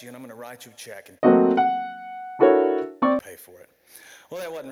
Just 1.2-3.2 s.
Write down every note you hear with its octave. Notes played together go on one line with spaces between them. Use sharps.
F#3 A3 A#3 C4 F#4 D#5
F#5
D4 E4 F#4 A4 A#4 C#5
C4 D5 C#6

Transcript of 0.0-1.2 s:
you, and I'm gonna write you a check and